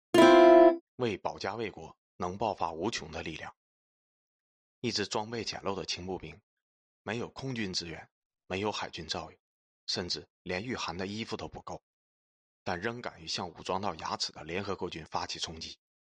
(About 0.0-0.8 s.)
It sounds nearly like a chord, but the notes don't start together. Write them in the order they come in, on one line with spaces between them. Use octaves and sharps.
F4 E4 C4